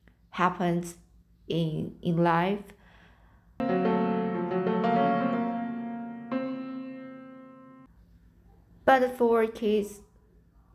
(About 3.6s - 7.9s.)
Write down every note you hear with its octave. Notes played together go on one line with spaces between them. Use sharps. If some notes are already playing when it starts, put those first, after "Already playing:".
Already playing: A#3 C4
F#3
A3
F3
F#3
A3
A#3
C#4
C4
A#3
C4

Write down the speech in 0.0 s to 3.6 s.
happens in in life.